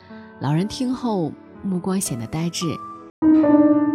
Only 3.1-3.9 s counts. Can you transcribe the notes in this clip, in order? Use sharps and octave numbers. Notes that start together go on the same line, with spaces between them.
D#4
D4